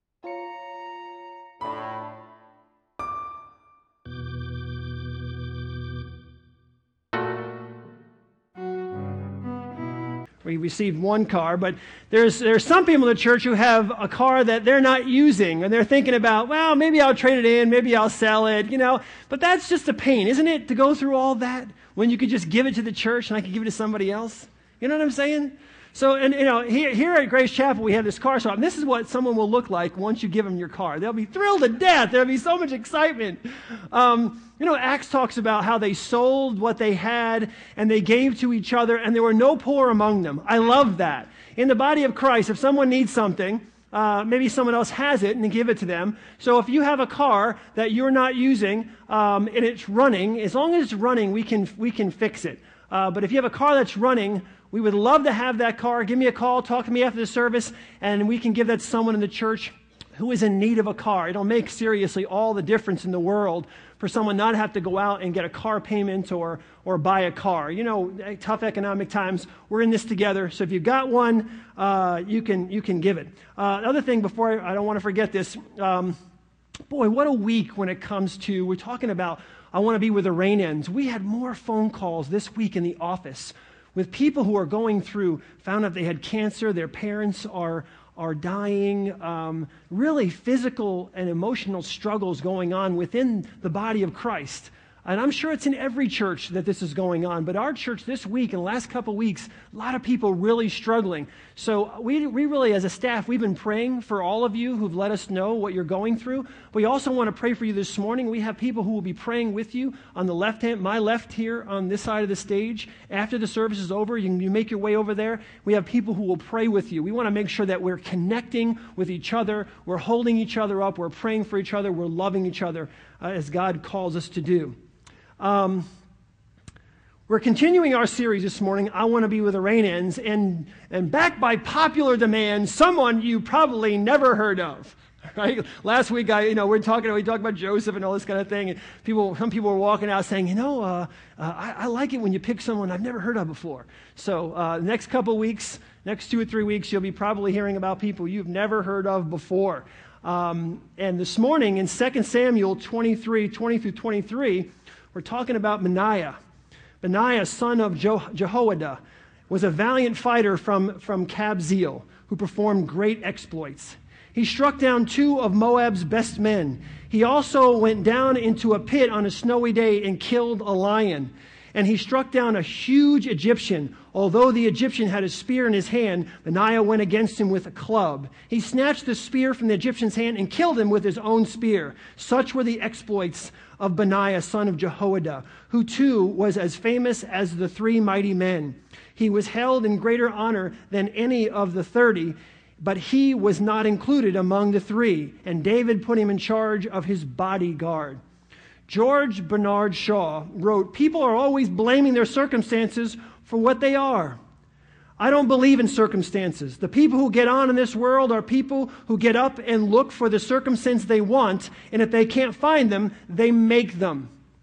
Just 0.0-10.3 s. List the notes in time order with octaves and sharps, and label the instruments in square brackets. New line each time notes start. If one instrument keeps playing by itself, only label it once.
[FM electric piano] F4 C#5 C#7 [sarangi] A#5
[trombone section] A2 [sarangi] D4 [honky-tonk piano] B5
[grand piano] D6
[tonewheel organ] E2 B2 D6 G6
[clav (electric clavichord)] A#2 A3 F#4
[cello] F#3 F#4
G2 C#3
B3
B2 E4